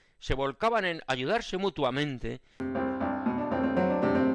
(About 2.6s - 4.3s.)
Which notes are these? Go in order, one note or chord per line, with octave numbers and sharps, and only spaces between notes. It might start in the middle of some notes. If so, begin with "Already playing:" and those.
Already playing: C3
C2 C4
C2 D4
B2
D4
C2 C4
C4
F#3 C4
D4
C3 D4
C4